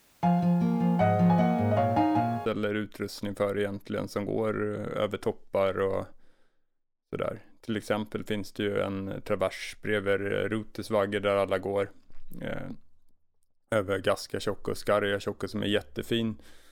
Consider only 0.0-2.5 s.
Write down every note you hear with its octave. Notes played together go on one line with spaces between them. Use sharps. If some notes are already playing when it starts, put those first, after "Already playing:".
F3 F5 G#5
F3
A#3
F3
G#2 D#5 F#5
F3
G#5
A#3 D#5 F#5
G#2
D#5
A#2 C#5 F5
D#4 F5 G#5
A#2 F5 G#5